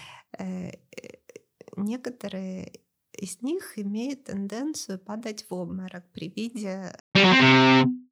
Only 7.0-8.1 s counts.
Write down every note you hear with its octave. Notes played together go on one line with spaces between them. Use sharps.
G3
F#3
C4
C3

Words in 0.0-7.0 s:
э, некоторые из них имеют тенденцию падать в обморок при виде